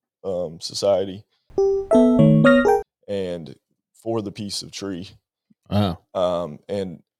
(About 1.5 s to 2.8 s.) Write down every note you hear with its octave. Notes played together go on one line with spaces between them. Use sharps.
G4
B3 A4 E5
D#3 A3 C#5
B3 C#5 D#6 F6 A#6
G#4 A#4 G5